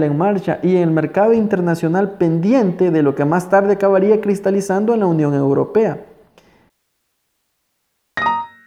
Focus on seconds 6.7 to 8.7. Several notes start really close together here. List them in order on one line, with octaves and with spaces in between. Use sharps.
A#6 D#6 A#5